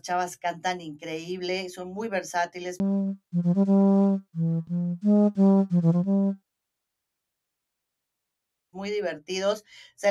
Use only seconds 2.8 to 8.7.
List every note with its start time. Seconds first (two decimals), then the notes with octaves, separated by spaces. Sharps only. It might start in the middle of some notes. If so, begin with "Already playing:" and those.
Already playing: G3
3.33 F3
3.44 F3
3.55 G3
3.67 G3
4.35 E3
4.68 F3
5.03 G#3
5.36 G3
5.71 F3
5.82 E3
5.93 F3
6.05 G3